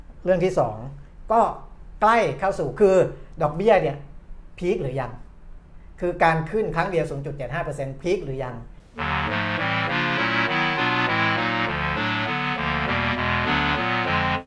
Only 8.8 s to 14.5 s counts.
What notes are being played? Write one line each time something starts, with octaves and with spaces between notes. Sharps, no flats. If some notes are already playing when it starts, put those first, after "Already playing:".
D#2 D3 F#3
G#2 F3 A3
A2 E3 G3 C4
C#3 F3 A#3 D4 F4
A#2 F#3 A3 C#4 E4
D#3 F#3 B3 E4
B2 F#3 B3 D4 F4
A2 E3 G#3 C4 E4
A#2 F#3 A#3 D#4
D2 D3 F3
A2 F#3 A3 D4
D3 F#3 B3
D2 D3 F3 A#3
E2 B2 G3 A#3
E2 B2 G#3
D2 D3 F#3 B3 D4
A#2 F#3 B3
F2 D3 F3 G#3 C4